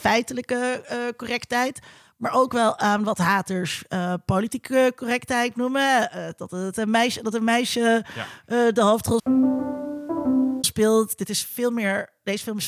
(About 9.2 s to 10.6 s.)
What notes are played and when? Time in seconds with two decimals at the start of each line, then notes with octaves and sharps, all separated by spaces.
9.26 C4
9.43 D4
9.59 D4
10.09 E4
10.17 D4
10.25 C4